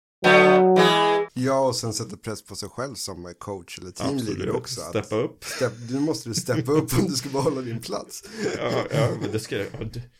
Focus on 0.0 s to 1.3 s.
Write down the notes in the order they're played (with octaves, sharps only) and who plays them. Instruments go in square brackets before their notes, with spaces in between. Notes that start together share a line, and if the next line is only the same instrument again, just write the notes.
[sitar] D3 A3 B3 [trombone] F#3
[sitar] E3 G#3 G#4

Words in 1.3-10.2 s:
Ja, och sen sätta press på sig själv som coach eller teamleader också. Steppa upp. Step, nu måste du steppa upp om du ska behålla din plats. ja, ja, men det ska jag.